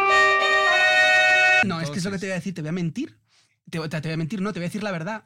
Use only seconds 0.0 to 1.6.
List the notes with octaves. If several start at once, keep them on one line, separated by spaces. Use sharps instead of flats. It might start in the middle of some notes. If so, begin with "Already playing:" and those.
Already playing: G4
D#5
G4 D#5
F4
F#4